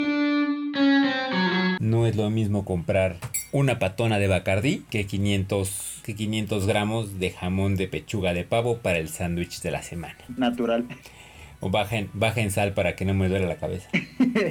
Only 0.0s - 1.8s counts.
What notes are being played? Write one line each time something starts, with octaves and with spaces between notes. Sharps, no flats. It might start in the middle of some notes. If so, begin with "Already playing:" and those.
Already playing: D4
C#4
C4
F#3
F3
F#3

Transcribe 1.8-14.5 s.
No es lo mismo comprar una patona de Bacardí que 500, que 500 gramos de jamón de pechuga de pavo para el sándwich de la semana. Natural. O baja en, baja en sal para que no me duele la cabeza.